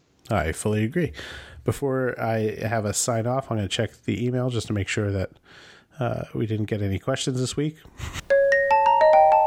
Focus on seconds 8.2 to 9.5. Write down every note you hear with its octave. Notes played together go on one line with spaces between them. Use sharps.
C#5
A#6
A5
A#5
D#5
G5
A5